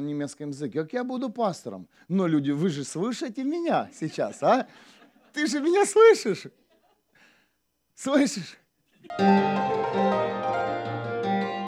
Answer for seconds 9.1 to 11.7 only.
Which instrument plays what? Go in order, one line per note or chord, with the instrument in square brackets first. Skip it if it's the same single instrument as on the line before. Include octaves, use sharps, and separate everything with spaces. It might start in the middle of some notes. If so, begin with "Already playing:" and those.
Already playing: [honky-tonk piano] D#5 F5
[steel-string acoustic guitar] G3
[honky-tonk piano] A5
[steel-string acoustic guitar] D3
[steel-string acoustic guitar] C3 [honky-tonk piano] C5
[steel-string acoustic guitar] C3 [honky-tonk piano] A4
[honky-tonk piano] A#4
[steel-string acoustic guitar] G3 [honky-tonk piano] C5
[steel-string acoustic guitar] A#2 [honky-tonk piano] D#5
[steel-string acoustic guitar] A#2
[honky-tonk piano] G5
[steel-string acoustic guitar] A#2
[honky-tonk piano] F5
[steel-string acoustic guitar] D4
A#2
A#3
G3
F4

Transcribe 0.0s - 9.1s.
немецком языке. Как я буду пастором? Но люди, вы же слышите меня сейчас, а? Ты же меня слышишь? Слышишь?